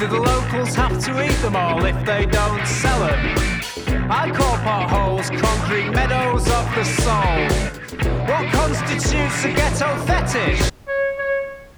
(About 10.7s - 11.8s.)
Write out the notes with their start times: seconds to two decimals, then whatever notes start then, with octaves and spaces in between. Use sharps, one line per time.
10.88 C#5
11.18 C#5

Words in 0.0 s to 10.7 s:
Do the locals have to eat them all if they don't sell them? I call potholes concrete meadows of the soul. What constitutes a ghetto fetish?